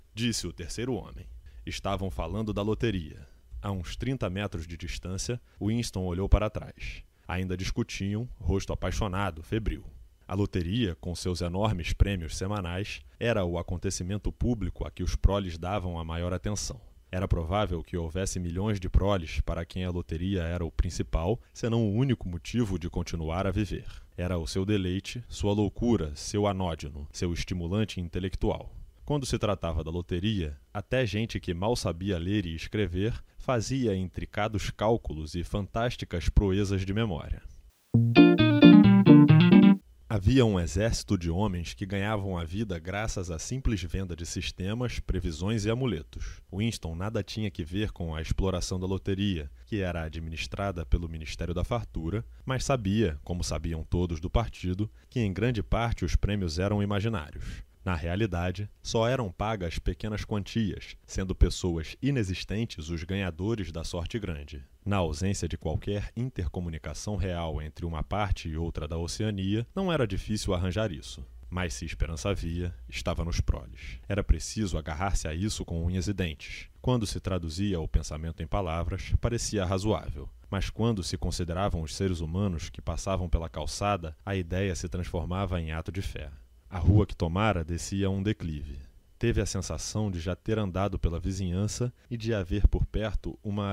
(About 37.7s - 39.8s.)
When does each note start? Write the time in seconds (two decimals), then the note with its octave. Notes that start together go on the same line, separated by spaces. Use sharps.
37.94 A#2
38.17 F3 A#3 D4 F4
38.39 A#2 D#4
38.50 D4
38.62 F3 A#3 D4 F4
38.73 G#3
38.84 A#2 G3
39.06 D3 F3 A#3 D4
39.29 A#2 D#3
39.40 F3
39.51 F3 G3 A#3 D4
39.63 G3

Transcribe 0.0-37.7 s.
disse o terceiro homem. Estavam falando da loteria. A uns 30 metros de distância, Winston olhou para trás. Ainda discutiam, rosto apaixonado, febril. A loteria, com seus enormes prêmios semanais, era o acontecimento público a que os proles davam a maior atenção. Era provável que houvesse milhões de proles para quem a loteria era o principal, senão o único motivo de continuar a viver. Era o seu deleite, sua loucura, seu anódino, seu estimulante intelectual. Quando se tratava da loteria, até gente que mal sabia ler e escrever fazia intricados cálculos e fantásticas proezas de memória.